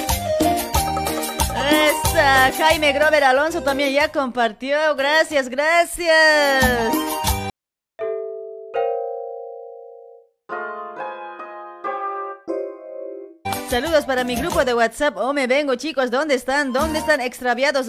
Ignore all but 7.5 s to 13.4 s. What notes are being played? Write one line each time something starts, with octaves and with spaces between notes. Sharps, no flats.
G4 A4 E5
A#4 C5 C#5 F5 G5
G#3 A3 F4 D#5
B4 C5 G#5
D#5 C6
G4 C5 C#5 G5
E4 F4 G4 C5 C#5 D#5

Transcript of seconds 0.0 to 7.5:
Esa, Jaime Grover Alonso también ya compartió. Gracias, gracias.